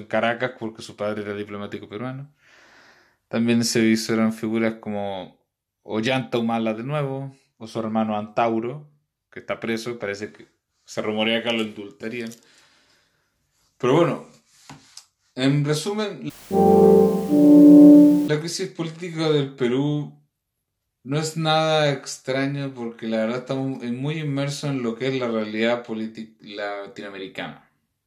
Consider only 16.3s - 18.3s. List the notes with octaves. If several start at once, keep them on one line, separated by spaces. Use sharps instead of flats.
F#2 F3 G3 A3 G4 A4
D3 F3 F#3 D4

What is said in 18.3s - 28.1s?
la crisis política del Perú no es nada extraño porque la verdad estamos muy inmersos en lo que es la realidad política latinoamericana.